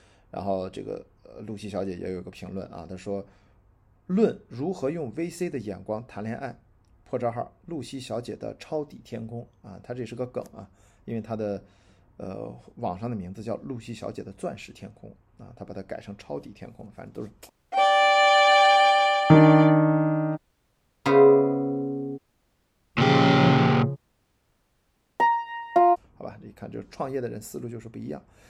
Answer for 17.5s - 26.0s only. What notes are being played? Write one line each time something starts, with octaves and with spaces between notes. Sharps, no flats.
D5 G5
D#3 D4
C#3 B3 C5 E5
A#2 C#3 F3 G4
A#5
F4